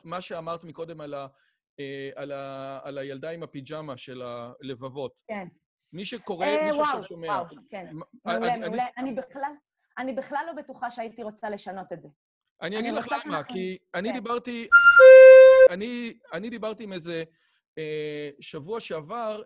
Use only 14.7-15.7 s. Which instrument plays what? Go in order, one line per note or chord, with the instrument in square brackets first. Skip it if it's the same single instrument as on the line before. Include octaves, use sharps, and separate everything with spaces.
[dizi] F6
C5